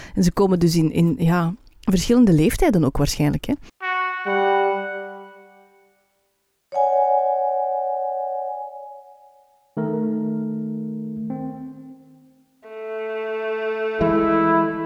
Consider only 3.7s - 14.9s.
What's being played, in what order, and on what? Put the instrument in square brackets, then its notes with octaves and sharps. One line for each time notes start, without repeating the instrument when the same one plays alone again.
[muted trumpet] F#4
[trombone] G3 [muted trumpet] F#5
[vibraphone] C#5 D5 F#5 G#5
[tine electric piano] D#3 A3 A#4
C4
[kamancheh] A3
[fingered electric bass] E3 G#3 [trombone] E4